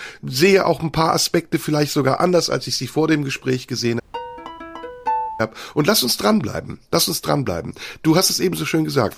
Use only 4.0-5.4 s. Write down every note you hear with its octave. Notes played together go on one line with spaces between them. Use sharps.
B4 A#5
E4
B5
E4
B5
B4
B4 A5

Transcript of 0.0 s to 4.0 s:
sehe auch ein paar Aspekte vielleicht sogar anders, als ich sie vor dem Gespräch gesehen